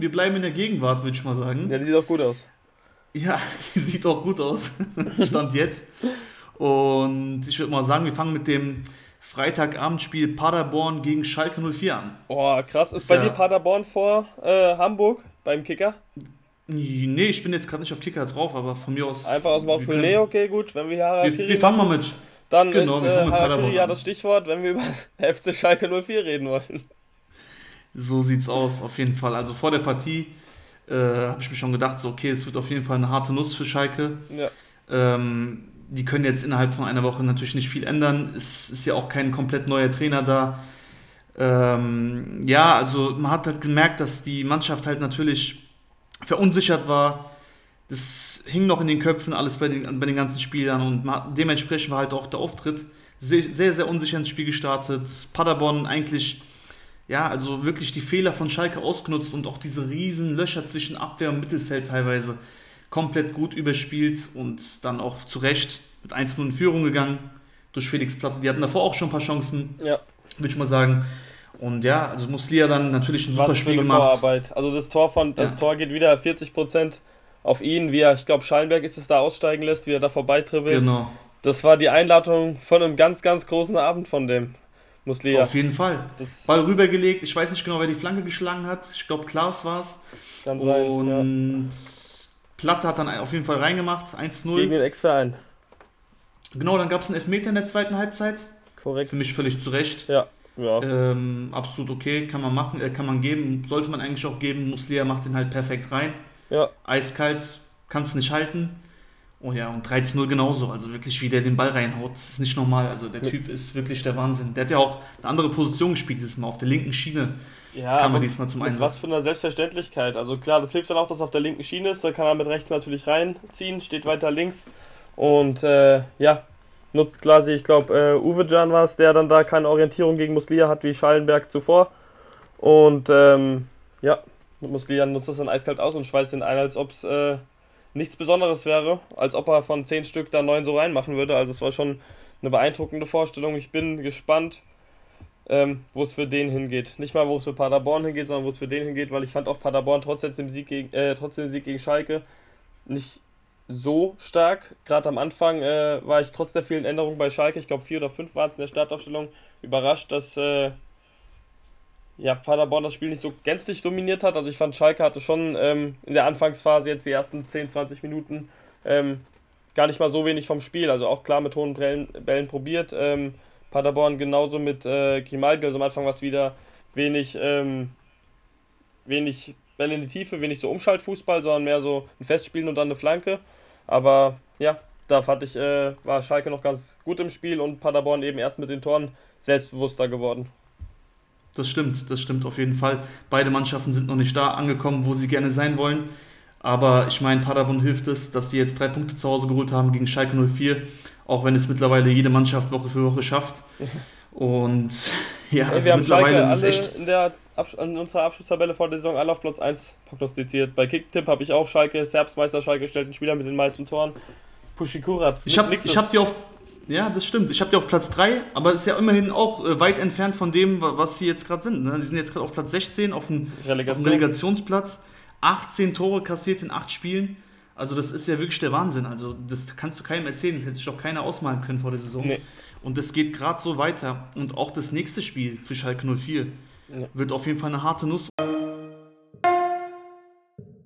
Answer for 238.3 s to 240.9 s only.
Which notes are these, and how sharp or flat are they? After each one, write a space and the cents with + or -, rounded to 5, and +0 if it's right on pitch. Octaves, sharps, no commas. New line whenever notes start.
D#3 +0 D#5 +0
F4 +20 F5 +0